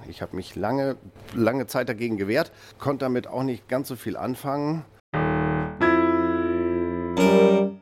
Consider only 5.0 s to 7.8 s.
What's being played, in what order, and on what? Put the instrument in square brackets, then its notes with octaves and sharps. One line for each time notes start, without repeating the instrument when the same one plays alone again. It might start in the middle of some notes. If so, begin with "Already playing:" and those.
[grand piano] D#1 [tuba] D#3
[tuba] F2 [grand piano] F3 E4 G#6
[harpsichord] F#2 A#4 [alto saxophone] G3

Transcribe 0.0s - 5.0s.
Ich habe mich lange, lange Zeit dagegen gewehrt, konnte damit auch nicht ganz so viel anfangen